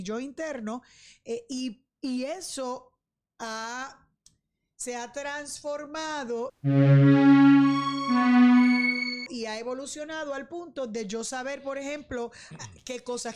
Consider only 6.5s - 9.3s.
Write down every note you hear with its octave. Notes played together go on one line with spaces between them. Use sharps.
C#3
C#4
C#6
B3
C#7